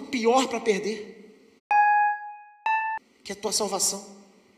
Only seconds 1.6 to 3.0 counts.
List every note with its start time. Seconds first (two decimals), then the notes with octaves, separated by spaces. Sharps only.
1.71 G#5
2.66 A5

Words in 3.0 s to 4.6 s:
que é a tua salvação.